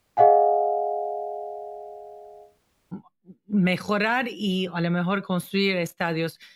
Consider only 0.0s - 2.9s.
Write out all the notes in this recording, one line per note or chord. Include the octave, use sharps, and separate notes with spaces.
G#4 D#5 F5 F#5 G#5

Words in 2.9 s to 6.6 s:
mejorar y a lo mejor construir estadios